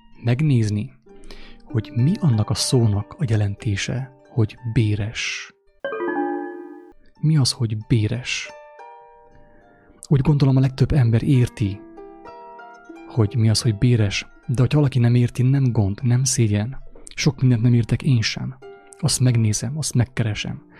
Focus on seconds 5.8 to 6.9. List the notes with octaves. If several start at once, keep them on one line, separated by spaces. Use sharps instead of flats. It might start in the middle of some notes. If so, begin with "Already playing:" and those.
C#5
A4
F4
D#4
D4